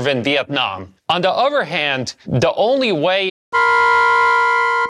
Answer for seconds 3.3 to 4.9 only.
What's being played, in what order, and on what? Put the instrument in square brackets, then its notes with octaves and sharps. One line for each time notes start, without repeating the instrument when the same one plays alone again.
[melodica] A#4 B5 C6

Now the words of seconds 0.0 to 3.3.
than Vietnam. On the other hand, the only way